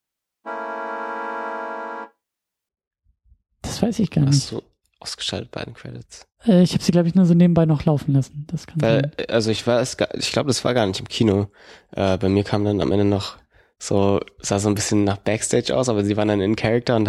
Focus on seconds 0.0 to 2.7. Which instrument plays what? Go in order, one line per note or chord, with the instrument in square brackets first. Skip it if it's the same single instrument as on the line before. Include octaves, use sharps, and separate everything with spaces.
[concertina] A3 A#3 C#4 E4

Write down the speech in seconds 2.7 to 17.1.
Das weiß ich gar nicht. Hast du ausgeschaltet bei den Credits? Äh, ich habe sie, glaube ich, nur so nebenbei noch laufen lassen. Das kann Weil, sein. Also ich war es, ich glaube, das war gar nicht im Kino. Äh, bei mir kam dann am Ende noch so, sah so ein bisschen nach Backstage aus, aber sie waren dann in Character und